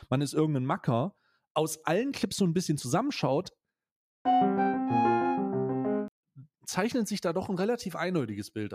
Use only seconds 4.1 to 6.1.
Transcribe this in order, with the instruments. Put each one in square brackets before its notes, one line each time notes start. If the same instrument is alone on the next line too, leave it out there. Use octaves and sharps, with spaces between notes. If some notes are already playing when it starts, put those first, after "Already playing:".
[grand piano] C4 [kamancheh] F#5
[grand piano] G3
[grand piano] C4 [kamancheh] G5
[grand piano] C4
[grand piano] A#2 [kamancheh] G#5
[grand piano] F4
C4
G3
C3
C4
G#3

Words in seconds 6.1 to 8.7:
zeichnet sich da doch ein relativ eindeutiges Bild